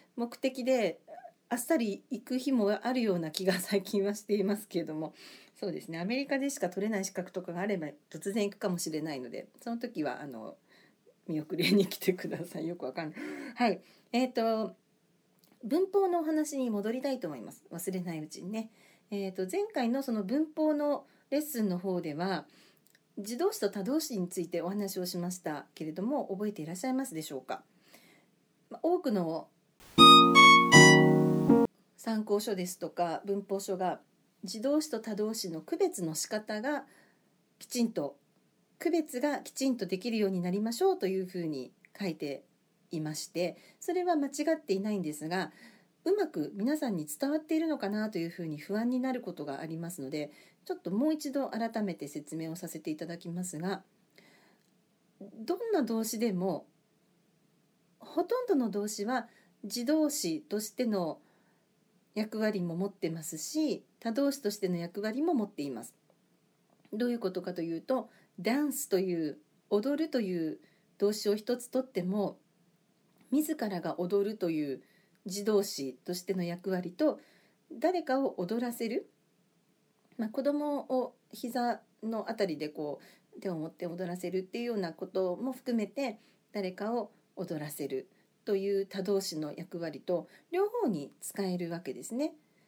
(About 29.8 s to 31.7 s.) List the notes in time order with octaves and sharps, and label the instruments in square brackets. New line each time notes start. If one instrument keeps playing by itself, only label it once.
[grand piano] F3 A#3 C#4 [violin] D#6
[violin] C#6
[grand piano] D#3 F#3 A#3 C#4 F#4 [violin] B5
[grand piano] A#3 C#4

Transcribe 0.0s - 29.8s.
目的であっさり行く日もあるような気が最近はしていますけれどもそうですねアメリカでしか取れない資格とかがあれば突然行くかもしれないのでその時はあの見送りに来てくださいよくわかんない。はいえーと文法のお話に戻りたいと思います忘れないうちにね。えー、と前回のその文法のレッスンの方では自動詞と他動詞についてお話をしましたけれども覚えていらっしゃいますでしょうか？多くの